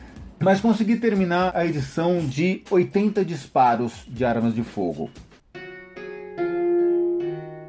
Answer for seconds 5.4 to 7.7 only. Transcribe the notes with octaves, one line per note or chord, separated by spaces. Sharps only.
F#3 F#4
F#3 G#4
F3 F4
G#3
D#3 F#4